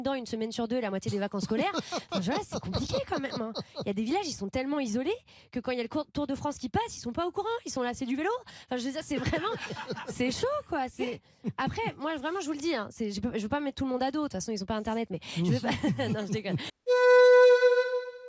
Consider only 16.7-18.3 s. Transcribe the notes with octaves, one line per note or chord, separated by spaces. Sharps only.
B4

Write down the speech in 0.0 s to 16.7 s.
dent une semaine sur deux, la moitié des vacances scolaires. Enfin, c'est compliqué quand même. hein. Il y a des villages, ils sont tellement isolés que quand il y a le Tour de France qui passe, ils sont pas au courant. Ils sont là, c'est du vélo. Enfin, je veux dire, c'est vraiment, c'est chaud, quoi. C'est après, moi, vraiment, je vous le dis, hein, je, peux- veux pas mettre tout le monde à dos. De toute façon, ils ont pas internet, mais je veux pas, non, je déconne.